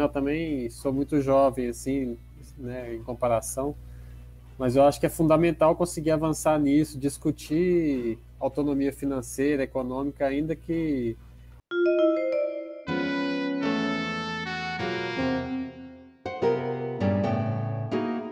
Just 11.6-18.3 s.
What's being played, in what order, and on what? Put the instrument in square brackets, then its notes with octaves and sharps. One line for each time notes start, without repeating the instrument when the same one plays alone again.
[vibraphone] F4
D#5
E4
C5
D5
[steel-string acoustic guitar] F3 G#3 B3 [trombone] C#4 [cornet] B4
[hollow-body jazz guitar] E2 A3 [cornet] A4
[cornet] F#4
[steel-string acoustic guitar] B2 F4 G#4 [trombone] F#3 [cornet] A#3
[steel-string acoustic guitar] E2 C3 F#4 [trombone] C4
[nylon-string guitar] C5 F#5
C3 B3 F4 G4 G#4 A#4
G2 A#2 G3 C#4 G#4 D5
A2 C#3 B3 G5
A#3 D#4 E4 F#4 G#4